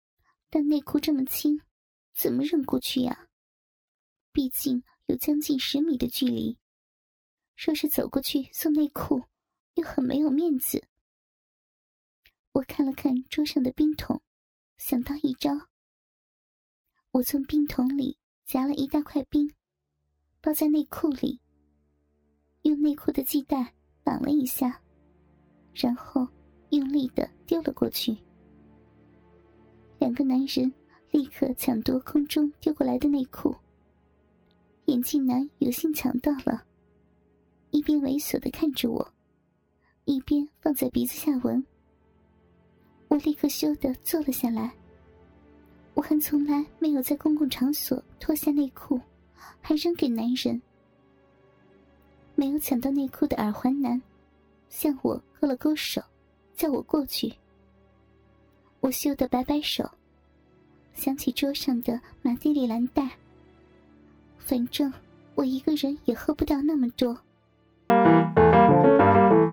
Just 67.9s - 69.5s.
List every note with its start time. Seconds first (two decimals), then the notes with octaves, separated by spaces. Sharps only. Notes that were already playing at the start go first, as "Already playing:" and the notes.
Already playing: G3 A#3
68.05 E3
68.37 E2 A3
68.52 G3 A#3
68.68 D3 F3
68.84 A3 C#4
68.99 G2 G3 A#3
69.14 G3 A#3
69.30 E3 A3